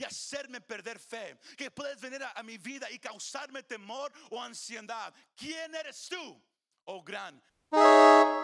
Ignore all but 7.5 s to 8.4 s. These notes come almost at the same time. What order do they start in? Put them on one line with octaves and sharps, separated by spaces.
D#4 G#4 E5 C#5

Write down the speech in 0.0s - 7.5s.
hacerme perder fe. Que puedes venir a, a mi vida y causarme temor o ansiedad. ¿Quién eres tú, oh gran